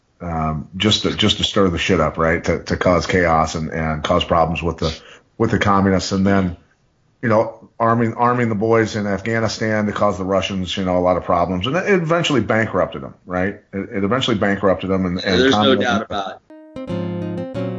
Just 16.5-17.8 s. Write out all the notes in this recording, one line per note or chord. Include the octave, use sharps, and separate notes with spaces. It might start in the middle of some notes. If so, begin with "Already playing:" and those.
Already playing: D#4
C4
G#2 F3 C4 C#4
D#4
C4
A#2 F#3 C4 C#4